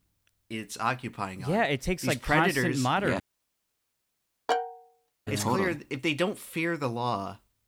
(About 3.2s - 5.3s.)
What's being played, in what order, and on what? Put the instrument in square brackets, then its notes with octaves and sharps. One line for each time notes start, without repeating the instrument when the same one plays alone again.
[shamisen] A#4 F#5 G5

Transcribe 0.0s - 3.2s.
it's occupying on. Yeah, it takes These like predators. monitoring.